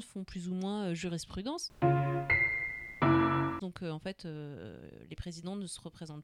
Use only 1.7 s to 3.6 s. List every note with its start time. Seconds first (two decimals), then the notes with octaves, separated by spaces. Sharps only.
1.82 C#3 F4
2.30 B6 C7
3.02 F#1 E4 D6